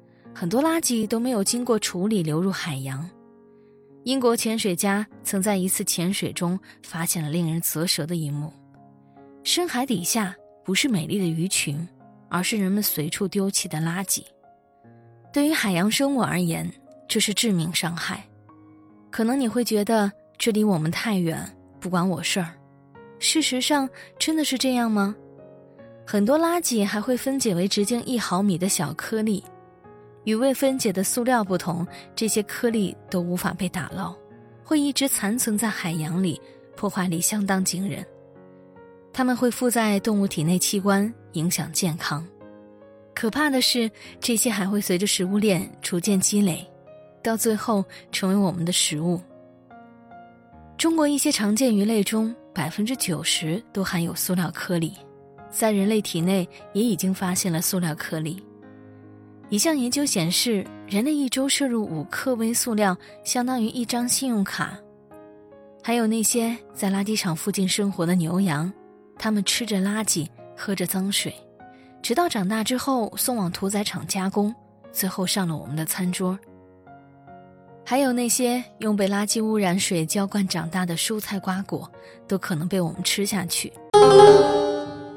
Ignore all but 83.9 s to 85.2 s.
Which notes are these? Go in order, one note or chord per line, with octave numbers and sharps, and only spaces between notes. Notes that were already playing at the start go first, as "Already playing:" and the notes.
G#4
C4
G4
G#4
D4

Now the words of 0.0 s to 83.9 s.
很多垃圾都没有经过处理流入海洋。英国潜水家曾在一次潜水中发现了令人啧舌的一幕：深海底下不是美丽的鱼群，而是人们随处丢弃的垃圾。对于海洋生物而言，这是致命伤害。可能你会觉得这离我们太远，不关我事儿。事实上，真的是这样吗？很多垃圾还会分解为直径一毫米的小颗粒。与未分解的塑料不同，这些颗粒都无法被打捞，会一直残存在海洋里，破坏力相当惊人。它们会附在动物体内器官，影响健康。可怕的是，这些还会随着食物链逐渐积累，到最后成为我们的食物。中国一些常见鱼类中，百分之九十都含有塑料颗粒，在人类体内也已经发现了塑料颗粒。一项研究显示，人类一周摄入五克微塑料，相当于一张信用卡。还有那些在垃圾场附近生活的牛羊，它们吃着垃圾，喝着脏水，直到长大之后送往屠宰场加工，最后上了我们的餐桌。还有那些用被垃圾污染水浇灌长大的蔬菜瓜果，都可能被我们吃下去，